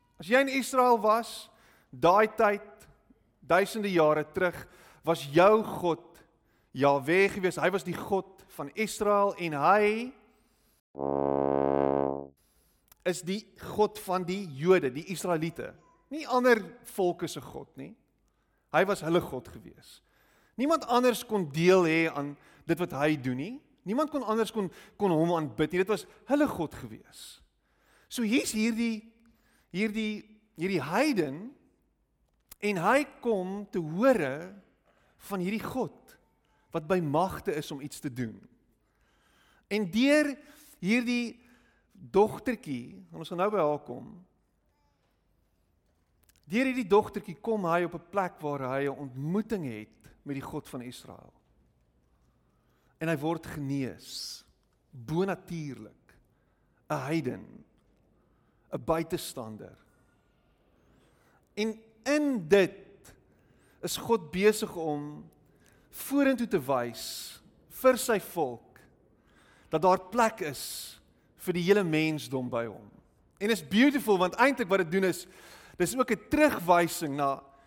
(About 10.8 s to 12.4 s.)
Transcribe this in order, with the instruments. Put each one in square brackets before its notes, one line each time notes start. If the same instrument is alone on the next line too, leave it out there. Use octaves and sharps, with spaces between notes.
[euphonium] C#2